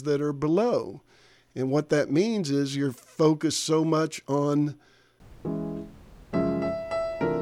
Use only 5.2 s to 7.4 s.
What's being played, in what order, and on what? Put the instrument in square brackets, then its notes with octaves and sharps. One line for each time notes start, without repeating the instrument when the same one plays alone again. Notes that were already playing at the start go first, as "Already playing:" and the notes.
[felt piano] E3 G#3 C#4
[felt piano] F#2 C#3 F3 G#3 C#4 [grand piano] E5
[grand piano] E5
E5
[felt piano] C3 E3 A3 D4 F4 [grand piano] A#4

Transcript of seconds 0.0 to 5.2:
that are below. And what that means is you're focused so much on